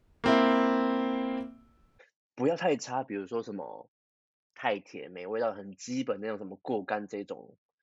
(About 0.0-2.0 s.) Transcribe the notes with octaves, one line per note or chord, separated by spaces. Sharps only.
A#3 C4 E4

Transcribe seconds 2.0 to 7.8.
不要太差，比如说什么太甜、没味道、很基本那种什么过干这种。